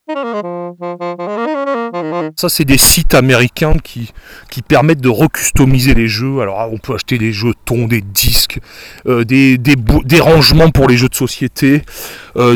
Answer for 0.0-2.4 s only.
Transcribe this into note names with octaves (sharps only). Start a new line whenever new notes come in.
D#4
C#4
A#3
G#3
F3
F3
F3
F3
G#3
A#3
D#4
C#4
C#4
A#3
F3
D#3
F3
D#3